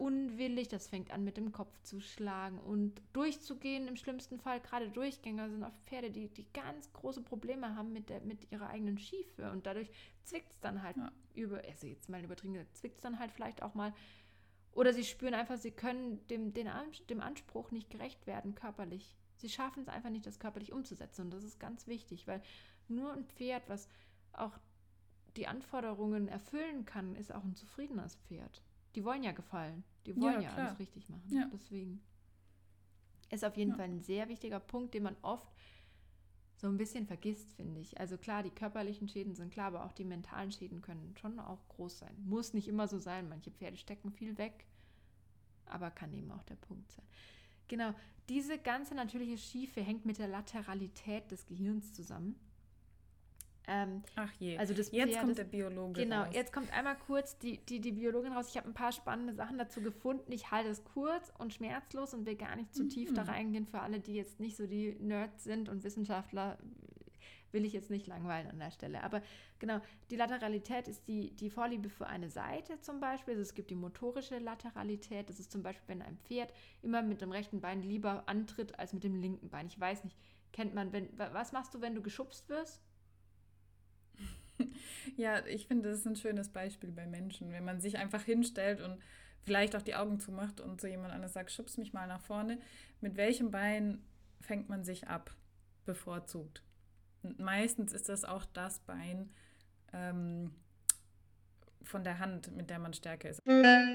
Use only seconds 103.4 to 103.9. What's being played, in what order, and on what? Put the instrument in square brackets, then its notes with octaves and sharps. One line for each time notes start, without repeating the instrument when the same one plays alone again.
[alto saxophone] C4
B3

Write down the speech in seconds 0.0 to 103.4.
unwillig, das fängt an mit dem Kopf zu schlagen und durchzugehen. Im schlimmsten Fall, gerade Durchgänger sind oft Pferde, die, die ganz große Probleme haben mit, der, mit ihrer eigenen Schiefe. Und dadurch zwickt es dann halt ja. über, also jetzt mal übertrieben, zwickt es dann halt vielleicht auch mal. Oder sie spüren einfach, sie können dem, den, dem Anspruch nicht gerecht werden, körperlich. Sie schaffen es einfach nicht, das körperlich umzusetzen. Und das ist ganz wichtig, weil nur ein Pferd, was auch die Anforderungen erfüllen kann, ist auch ein zufriedenes Pferd. Die wollen ja gefallen. Die wollen ja, ja alles richtig machen. Ja. Deswegen ist auf jeden ja. Fall ein sehr wichtiger Punkt, den man oft so ein bisschen vergisst, finde ich. Also klar, die körperlichen Schäden sind klar, aber auch die mentalen Schäden können schon auch groß sein. Muss nicht immer so sein. Manche Pferde stecken viel weg, aber kann eben auch der Punkt sein. Genau, diese ganze natürliche Schiefe hängt mit der Lateralität des Gehirns zusammen. Ähm, Ach je. Also das jetzt Pferd kommt der Biologe genau, raus. Genau, jetzt kommt einmal kurz die, die, die Biologin raus. Ich habe ein paar spannende Sachen dazu gefunden. Ich halte es kurz und schmerzlos und will gar nicht zu tief mhm. da reingehen. Für alle, die jetzt nicht so die Nerds sind und Wissenschaftler, will ich jetzt nicht langweilen an der Stelle. Aber genau, die Lateralität ist die, die Vorliebe für eine Seite zum Beispiel. Also es gibt die motorische Lateralität. Das ist zum Beispiel, wenn ein Pferd immer mit dem rechten Bein lieber antritt als mit dem linken Bein. Ich weiß nicht, kennt man, wenn, was machst du, wenn du geschubst wirst? Ja, ich finde, das ist ein schönes Beispiel bei Menschen, wenn man sich einfach hinstellt und vielleicht auch die Augen zumacht und so jemand anderes sagt, schubst mich mal nach vorne. Mit welchem Bein fängt man sich ab, bevorzugt? Und meistens ist das auch das Bein ähm, von der Hand, mit der man stärker ist.